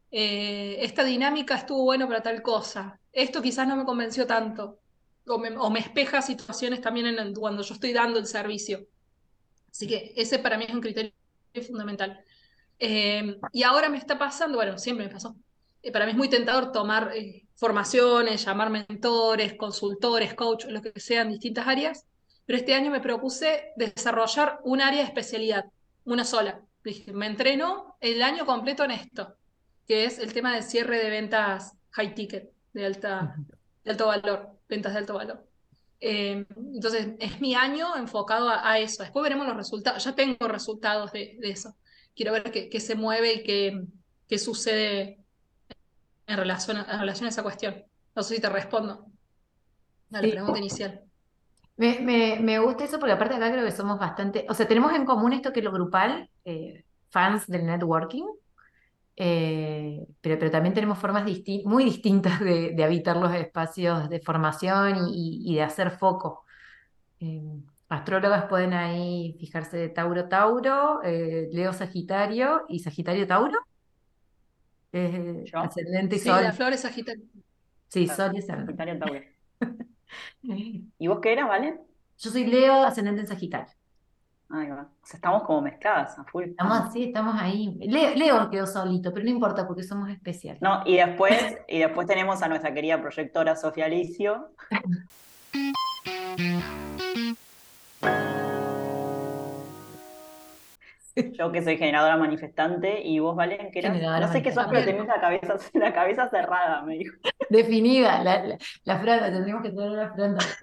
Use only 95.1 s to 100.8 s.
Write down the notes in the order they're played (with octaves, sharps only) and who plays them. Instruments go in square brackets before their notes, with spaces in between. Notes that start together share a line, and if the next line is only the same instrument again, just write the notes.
[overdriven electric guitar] C#4
C6
F#3
F3
D2
F#4
A#3
[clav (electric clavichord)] G#1 D2 G#2 [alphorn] C#3 [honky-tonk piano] D#4 F#4 G#6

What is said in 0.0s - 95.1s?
Eh, esta dinámica estuvo bueno para tal cosa, esto quizás no me convenció tanto, o me, o me espeja situaciones también en cuando yo estoy dando el servicio. Así que ese para mí es un criterio fundamental. Eh, y ahora me está pasando, bueno, siempre me pasó. Eh, para mí es muy tentador tomar eh, formaciones, llamar mentores, consultores, coach, lo que sea en distintas áreas, pero este año me propuse desarrollar un área de especialidad, una sola. Dije, me entreno el año completo en esto, que es el tema de cierre de ventas high ticket, de alta, de alto valor, ventas de alto valor. Eh, entonces, es mi año enfocado a, a eso. Después veremos los resultados. Ya tengo resultados de, de eso. Quiero ver qué, qué se mueve y qué, qué sucede en relación, a, en relación a esa cuestión. No sé si te respondo a la Sí. pregunta inicial. Me, me- me gusta eso porque aparte acá creo que somos bastante, o sea, tenemos en común esto que es lo grupal, eh, fans del networking, eh, pero, pero también tenemos formas disti- muy distintas de, de habitar los espacios de formación y, de hacer foco. Eh, astrólogas pueden ahí fijarse de Tauro Tauro, eh, Leo Sagitario y Sagitario Tauro, ascendente y Sí, sol, la flor es Sagitario. sí, sol y ascendente. Sagitario Tauro. ¿Y vos qué eras, Valen? Yo soy Leo, ascendente en Sagitario. Ahí va. O sea, estamos como mezcladas a full. Estamos, sí, estamos ahí. Leo, Leo quedó solito, pero no importa porque somos especiales. No, y después, y después tenemos a nuestra querida proyectora Sofía Alicio,